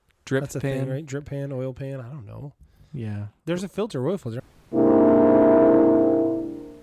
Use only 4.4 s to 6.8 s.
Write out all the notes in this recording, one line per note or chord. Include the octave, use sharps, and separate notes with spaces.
G#2 C3 A#3 D4 E4